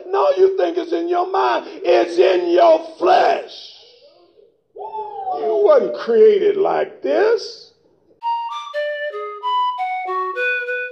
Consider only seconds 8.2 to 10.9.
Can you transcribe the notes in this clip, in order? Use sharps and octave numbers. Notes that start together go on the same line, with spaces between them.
A#5
D6
D5
G#4
B5
F#5
F#4
B4
B4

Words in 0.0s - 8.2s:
No, you think it's in your mind. It's in your flesh. You wasn't created like this.